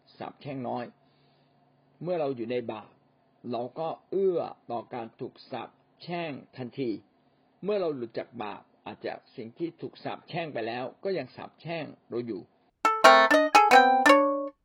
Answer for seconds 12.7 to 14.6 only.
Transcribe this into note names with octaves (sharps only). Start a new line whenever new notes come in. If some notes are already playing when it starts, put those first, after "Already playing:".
A4
A3 C4 A#4
D4 D#5
G#4 A4
B3 C4 G5
D4 C#5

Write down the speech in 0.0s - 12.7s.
สาปแช่งน้อยเมื่อเราอยู่ในบาปเราก็เอื้อต่อการถูกสาปแช่งทันทีเมื่อเราหลุดจากบาปอาจจะสิ่งที่ถูกสาปแช่งไปแล้ว ก็ยังสาปแช่งเราอยู่